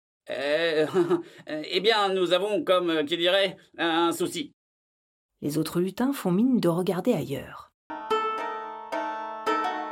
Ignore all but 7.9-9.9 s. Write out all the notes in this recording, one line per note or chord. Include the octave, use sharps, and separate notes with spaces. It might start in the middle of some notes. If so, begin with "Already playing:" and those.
Already playing: D#3 A3 D#4 A#4
A4
D#3 A3 D#4 A#4
D#3 A3 D#4 A#4
D#3 A3 D#4 A4 A#4
F#4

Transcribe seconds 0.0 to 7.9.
Euh, eh bien, nous avons, comme euh, qui dirait, un souci. Les autres lutins font mine de regarder ailleurs.